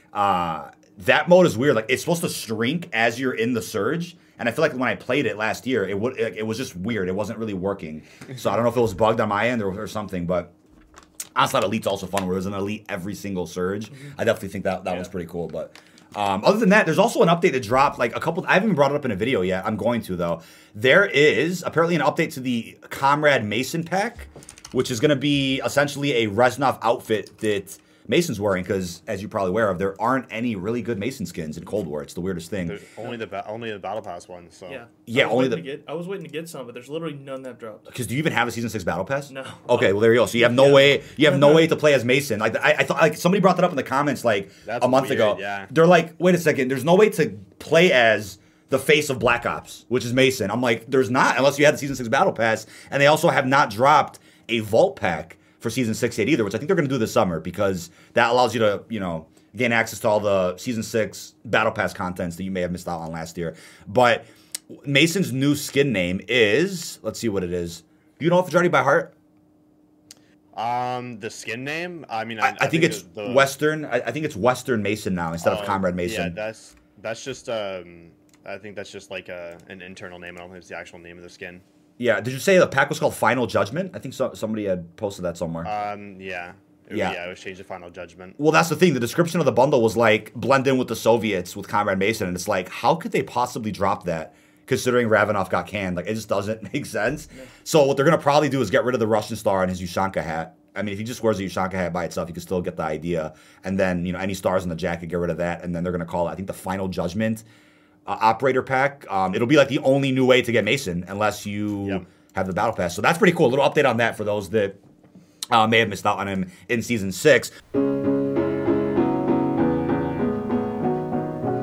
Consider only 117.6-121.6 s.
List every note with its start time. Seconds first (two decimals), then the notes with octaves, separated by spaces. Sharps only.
117.74 C#3 G#3 C#4
118.04 C#3 G#3 C#4
118.36 F#2 C#3 G#3 C#4 E4
118.65 F#2 C#3 G#3 C#4 E4
118.96 C#3 F#3 B3 E4
119.28 C#3 F#3 B3 E4
119.58 E2 C#3 E3 B3
119.89 E2 C#3 E3 B3
120.19 A2 G#3 B3
120.49 A2 G#3 B3
120.80 D#3 F#3 B3 F#4
121.12 D#3 F#3 B3 F#4
121.42 B2 G#3 C#4 F#4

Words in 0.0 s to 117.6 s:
Uh, that mode is weird. Like it's supposed to shrink as you're in the surge. And I feel like when I played it last year, it would it, was just weird. It wasn't really working. So I don't know if it was bugged on my end or, or something, but Onslaught Elite's also fun, where there's an elite every single surge. I definitely think that that one's pretty cool. But um, other than that, there's also an update that dropped like a couple. I haven't brought it up in a video yet. I'm going to though. There is apparently an update to the Comrade Mason pack, which is going to be essentially a Reznov outfit that Mason's wearing because, as you're probably aware of, there aren't any really good Mason skins in Cold War. It's the weirdest thing. There's only the only the battle pass ones. So Yeah. Yeah, only waiting the- to get. I was waiting to get some, but there's literally none that dropped. Because do you even have a season six battle pass? No. Okay, well there you go. So you have no Yeah. way. You have no way to play as Mason. Like I, I thought, like somebody brought that up in the comments like That's a month weird, ago. yeah. They're like, wait a second. There's no way to play as the face of Black Ops, which is Mason. I'm like, there's not unless you had the season six battle pass, and they also have not dropped a vault pack for season six yet either, which I think they're going to do this summer because that allows you to, you know. Gain access to all the season six battle pass contents that you may have missed out on last year. But Mason's new skin name is let's see what it is. Do you know if it's already by heart? um, the skin name. I mean, I, I, think, it's the- the- Western. I, I think it's Western Mason now instead of Oh, Comrade Yeah, Mason. that's that's just um. I think that's just like a an internal name. I don't think it's the actual name of the skin. Yeah. Did you say the pack was called Final Judgment? I think so, somebody had posted that somewhere. Um, yeah. It- Yeah. yeah, it was changed to Final Judgment. well, that's the thing. The description of the bundle was like blend in with the Soviets with Comrade Mason, and it's like, how could they possibly drop that? Considering Ravenov got canned, like it just doesn't make sense. So what they're gonna probably do is get rid of the Russian star and his Ushanka hat. I mean, if he just wears a Ushanka hat by itself, you can still get the idea. And then you know any stars on the jacket, get rid of that, and then they're gonna call it, I think, the Final Judgment uh, operator pack. Um, it'll be like the only new way to get Mason, unless you Yep. have the battle pass. So that's pretty cool. A little update on that for those that uh, may have missed out on him in season six.